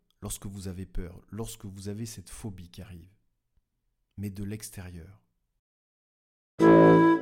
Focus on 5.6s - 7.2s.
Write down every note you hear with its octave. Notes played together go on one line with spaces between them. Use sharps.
A1 E4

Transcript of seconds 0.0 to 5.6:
lorsque vous avez peur, lorsque vous avez cette phobie qui arrive, mais de l'extérieur,